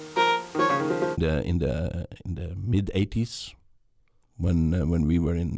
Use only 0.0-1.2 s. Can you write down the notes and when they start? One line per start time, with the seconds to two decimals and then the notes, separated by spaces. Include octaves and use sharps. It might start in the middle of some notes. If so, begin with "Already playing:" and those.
Already playing: D#3
0.17 F3 A#4
0.55 D#3
0.59 F3 C#5
0.70 C#3
0.80 D#3
0.90 F3
1.02 F3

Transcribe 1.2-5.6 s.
the in the in the mid 80s when uh, when we were in